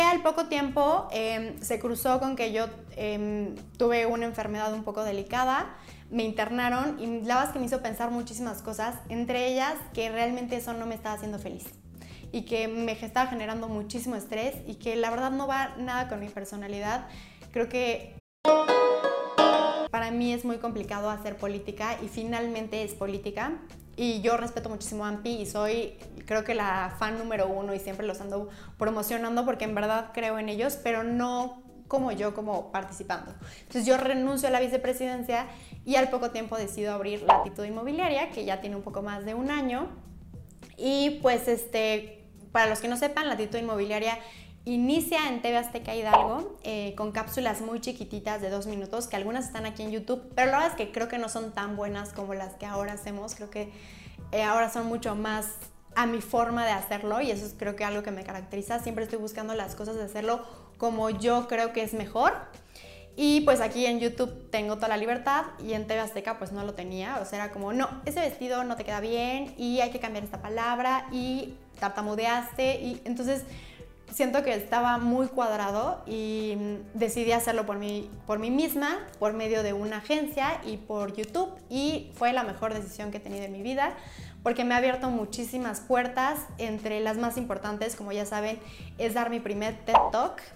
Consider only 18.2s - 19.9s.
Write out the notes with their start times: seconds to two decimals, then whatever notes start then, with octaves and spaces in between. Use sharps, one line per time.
18.45 D#4 D#5
18.68 G#4 B4
19.04 C#5
19.38 A#3 D#4 E4 G#4 D5
19.53 D#4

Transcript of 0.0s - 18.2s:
al poco tiempo, em, se cruzó con que yo em, tuve una enfermedad un poco delicada, me internaron y la verdad es que me hizo pensar muchísimas cosas, entre ellas que realmente eso no me estaba haciendo feliz y que me estaba generando muchísimo estrés y que la verdad no va nada con mi personalidad. Creo que